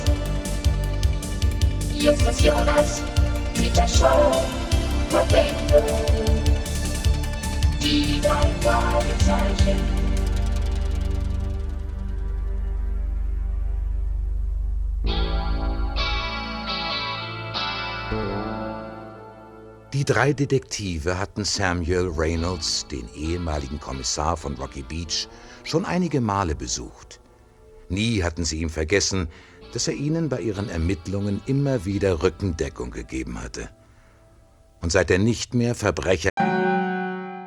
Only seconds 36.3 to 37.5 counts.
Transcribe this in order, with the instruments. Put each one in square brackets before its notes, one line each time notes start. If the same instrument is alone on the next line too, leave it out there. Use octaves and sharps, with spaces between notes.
[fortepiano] F#3 G5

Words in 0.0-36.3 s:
Verwenders. Justus Jonas, Peter Schauer, Verwenders. Die Fragezeichen. Die drei Detektive hatten Samuel Reynolds, den ehemaligen Kommissar von Rocky Beach, schon einige Male besucht. Nie hatten sie ihm vergessen, dass er ihnen bei ihren Ermittlungen immer wieder Rückendeckung gegeben hatte. Und seit er nicht mehr Verbrecher